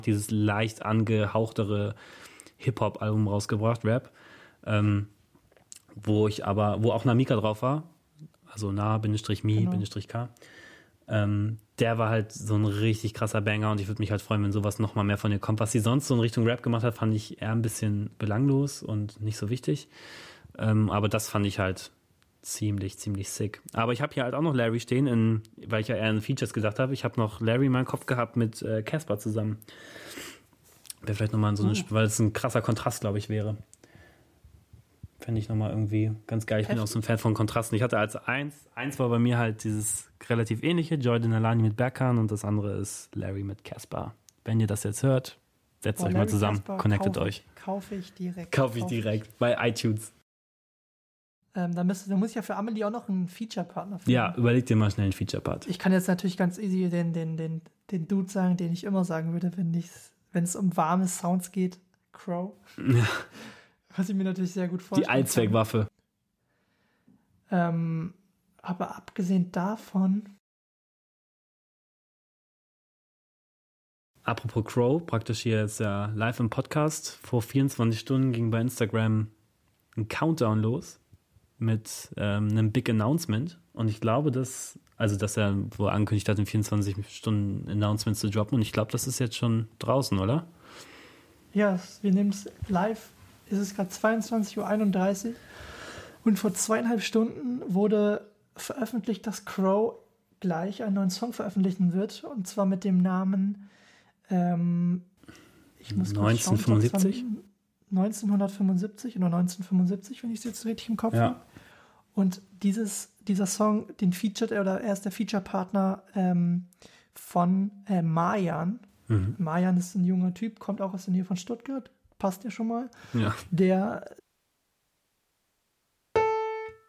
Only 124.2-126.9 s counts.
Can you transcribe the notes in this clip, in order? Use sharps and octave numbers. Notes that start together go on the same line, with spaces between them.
A4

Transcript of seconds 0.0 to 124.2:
dieses leicht angehauchtere Hip-Hop-Album rausgebracht, Rap, ähm, wo ich aber, wo auch Namika drauf war, also na, Bindestrich, mi, genau. Bindestrich, k. Ähm, der war halt so ein richtig krasser Banger und ich würde mich halt freuen, wenn sowas nochmal mehr von ihr kommt. Was sie sonst so in Richtung Rap gemacht hat, fand ich eher ein bisschen belanglos und nicht so wichtig. Ähm, aber das fand ich halt ziemlich, ziemlich sick. Aber ich habe hier halt auch noch Larry stehen, in, weil ich ja eher in Features gedacht habe. Ich habe noch Larry in meinem Kopf gehabt mit äh, Casper zusammen. Wäre vielleicht nochmal so eine, Oh. weil es ein krasser Kontrast, glaube ich, wäre. Fände ich nochmal irgendwie ganz geil. Ich bin auch so ein Fan von Kontrasten. Ich hatte als eins, eins war bei mir halt dieses relativ ähnliche, Jordan Alani mit Berkan und das andere ist Larry mit Casper. Wenn ihr das jetzt hört, setzt Boah, euch mal Larry zusammen, Casper connectet kaufe euch. Ich, kaufe ich direkt. Kauf ich direkt bei iTunes. Ähm, da, müsste, da muss ich ja für Amelie auch noch einen Feature-Partner finden. Ja, überleg dir mal schnell einen Feature-Part. Ich kann jetzt natürlich ganz easy den, den, den, den Dude sagen, den ich immer sagen würde, wenn ich- wenn es um warme Sounds geht. Crow. Ja, Was ich mir natürlich sehr gut die vorstelle. Allzweckwaffe. Ähm, aber abgesehen davon, Apropos Crow, praktisch hier jetzt ja live im Podcast. Vor 24 Stunden ging bei Instagram ein Countdown los mit ähm, einem Big Announcement. Und ich glaube, dass, also dass er wohl angekündigt hat, in 24 Stunden Announcements zu droppen. Und ich glaube, das ist jetzt schon draußen, oder? ja, wir nehmen es live, ist es gerade 22.31 Uhr. Und vor zweieinhalb Stunden wurde veröffentlicht, dass Crow gleich einen neuen Song veröffentlichen wird. Und zwar mit dem Namen, ähm, ich muss kurz schauen, ich glaub, es war 1975? 1975 oder 1975, wenn ich es jetzt richtig im Kopf Ja. habe. Und dieses, dieser Song, den featured er, oder er ist der Feature-Partner ähm, von äh, Mayan. Mhm. Mayan ist ein junger Typ, kommt auch aus der Nähe von Stuttgart, passt ja schon mal. Ja. Der